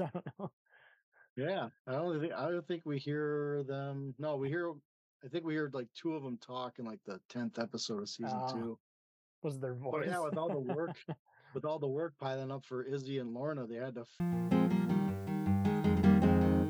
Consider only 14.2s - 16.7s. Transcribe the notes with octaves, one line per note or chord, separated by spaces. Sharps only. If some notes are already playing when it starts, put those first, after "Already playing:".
Already playing: F3
A#2
F3 G#3 C4
A#2 G3 A#3
D#3 G3
G2
D#3
G2
D#3 G#3
F2 G#3
G#3
D#3 G3 A#3
F2 G#3 C4
D#3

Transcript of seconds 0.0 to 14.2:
I don't know. Yeah, I don't think I don't think we hear them. No, we hear. I think we heard like two of them talk in like the tenth episode of season Ah, two. Was their voice? But yeah, with all the work, with all the work piling up for Izzy and Lorna, they had to